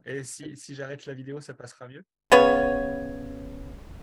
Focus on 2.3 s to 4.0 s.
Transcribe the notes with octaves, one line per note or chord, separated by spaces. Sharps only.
C#3 B3 C#5